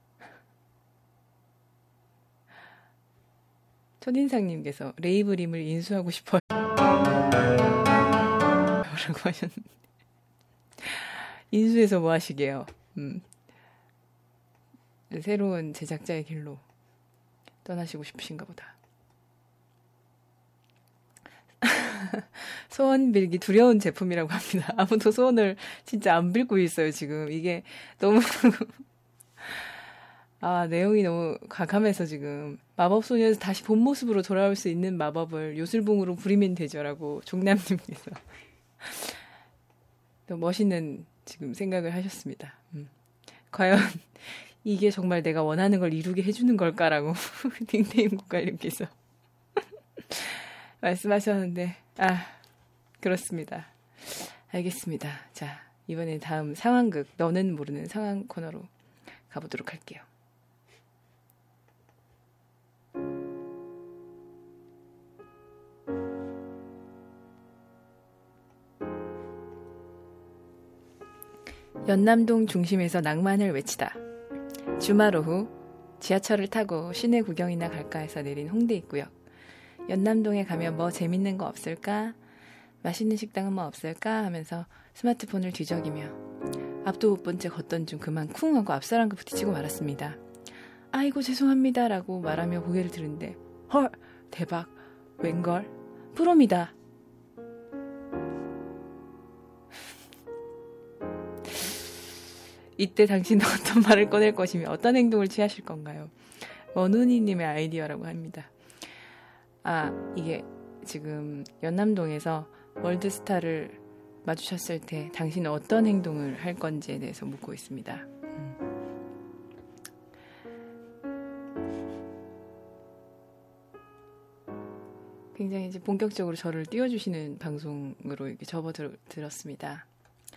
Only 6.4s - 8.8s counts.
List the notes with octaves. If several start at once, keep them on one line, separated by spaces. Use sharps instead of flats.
A3
G3 C#4
C#3
B2
A3
A3 C#4
A3
F#3 D4
A3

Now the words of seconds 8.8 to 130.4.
라고 하셨는데. 인수해서 뭐 하시게요? 음. 새로운 제작자의 길로 떠나시고 싶으신가 보다. 소원 빌기 두려운 제품이라고 합니다. 아무도 소원을 진짜 안 빌고 있어요, 지금. 이게 너무, 아, 내용이 너무 과감해서 지금. 마법소녀에서 다시 본 모습으로 돌아올 수 있는 마법을 요술봉으로 부리면 되죠라고 종남님께서. 또 멋있는 지금 생각을 하셨습니다. 음. 과연 이게 정말 내가 원하는 걸 이루게 해주는 걸까라고 딩테임 국가님께서 말씀하셨는데 아 그렇습니다. 알겠습니다. 자 이번에 다음 상황극 너는 모르는 상황 코너로 가보도록 할게요. 연남동 중심에서 낭만을 외치다. 주말 오후 지하철을 타고 시내 구경이나 갈까 해서 내린 홍대 입구역. 연남동에 가면 뭐 재밌는 거 없을까? 맛있는 식당은 뭐 없을까? 하면서 스마트폰을 뒤적이며 앞도 못 본 채 걷던 중 그만 쿵 하고 앞사람과 부딪히고 말았습니다. 아이고 죄송합니다 라고 말하며 고개를 들은데 헐 대박 웬걸 프롬이다 이때 당신은 어떤 말을 꺼낼 것이며 어떤 행동을 취하실 건가요? 원훈이님의 아이디어라고 합니다. 아, 이게 지금 연남동에서 월드스타를 마주쳤을 때 당신은 어떤 행동을 할 건지에 대해서 묻고 있습니다. 음. 굉장히 이제 본격적으로 저를 띄워주시는 방송으로 이렇게 접어들었습니다.